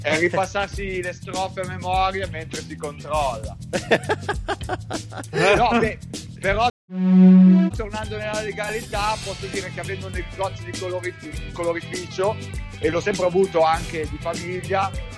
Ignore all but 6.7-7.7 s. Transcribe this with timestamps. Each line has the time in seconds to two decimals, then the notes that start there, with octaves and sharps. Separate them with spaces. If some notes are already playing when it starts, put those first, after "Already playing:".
6.88 F#3
7.35 E4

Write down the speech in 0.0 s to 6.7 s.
e ripassarsi le strofe a memoria mentre si controlla. No, beh, però